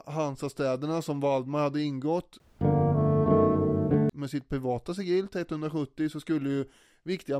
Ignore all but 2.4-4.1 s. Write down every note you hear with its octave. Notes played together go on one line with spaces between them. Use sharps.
G1 F2 D3 A#3
A3
G1 F#2 D#3 A3
A3
D3 F3 A3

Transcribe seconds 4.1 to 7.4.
med sitt privata sigill 1370 så skulle ju viktiga